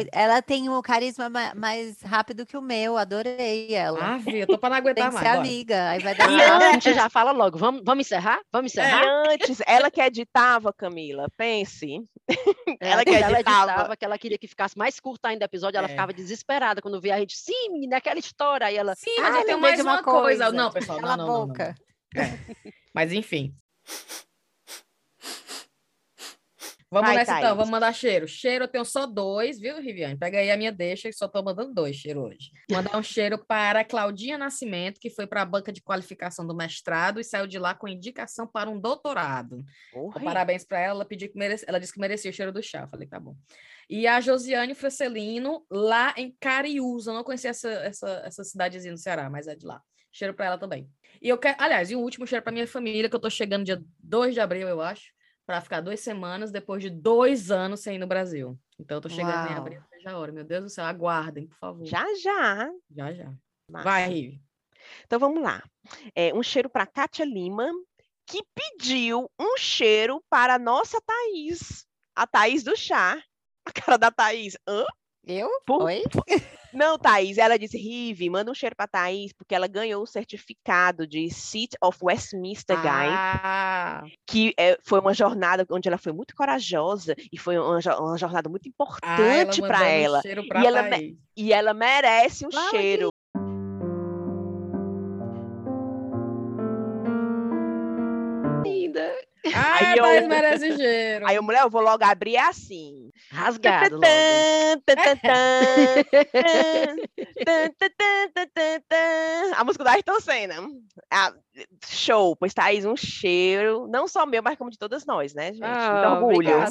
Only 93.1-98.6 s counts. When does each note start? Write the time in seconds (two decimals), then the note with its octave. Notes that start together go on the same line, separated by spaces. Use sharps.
93.35 G2
93.81 F3
94.27 G2
94.73 G2
95.20 A#2
95.66 C4
96.12 A#2
96.58 A3
97.05 A#3
97.51 E4
97.97 A#3
98.44 D3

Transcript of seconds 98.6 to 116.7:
que linda. Aí eu. Aí mulher, eu vou logo abrir assim, rasgado. a música da Ayrton Senna. Ah, show, pois tá Thaís, um cheiro, não só meu, mas como de todas nós, né, gente? Muito orgulho. Obrigada.